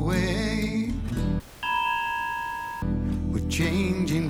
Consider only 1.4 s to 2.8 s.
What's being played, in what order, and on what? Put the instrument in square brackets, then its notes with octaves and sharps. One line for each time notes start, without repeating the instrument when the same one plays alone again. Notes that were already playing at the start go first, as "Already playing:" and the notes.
[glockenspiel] A#5 B5 G#6 E7 F7 G7